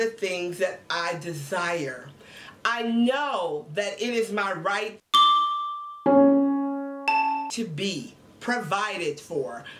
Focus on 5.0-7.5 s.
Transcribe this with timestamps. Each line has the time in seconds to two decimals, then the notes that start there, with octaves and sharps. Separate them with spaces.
5.14 D6 G7
6.06 C#4
7.08 A5